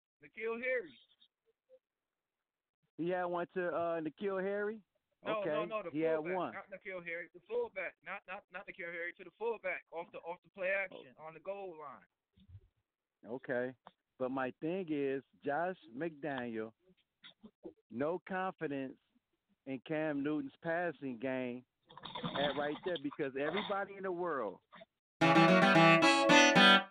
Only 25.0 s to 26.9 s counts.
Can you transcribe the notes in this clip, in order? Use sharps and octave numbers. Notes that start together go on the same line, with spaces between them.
C#3 E3
E3 G3
F#3 A#3
G3 B3
E3 G3
C#4 E4
B3 D4
G3 B3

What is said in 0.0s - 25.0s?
N'Keal Harry. He had one to uh, N'Keal Harry. No, okay, no, no. The he had fullback, one. not N'Keal Harry. The fullback, not not not N'Keal Harry. To the fullback, off the off the play action oh. on the goal line. Okay, but my thing is Josh McDaniel, no confidence in Cam Newton's passing game at right there because everybody in the world,